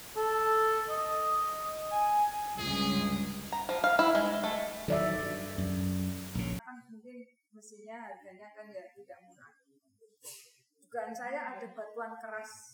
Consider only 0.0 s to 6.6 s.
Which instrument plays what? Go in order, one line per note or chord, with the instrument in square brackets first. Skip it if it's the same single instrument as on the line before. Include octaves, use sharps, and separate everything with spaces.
[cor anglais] A4
D#5
G#5
[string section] C#2 G2 [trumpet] G#4
[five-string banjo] A#5
F3
F5
E4
G#3
A3
[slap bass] D#3 F#3 [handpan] A4 D5 E5
[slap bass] G2
F#2
A#1 C#3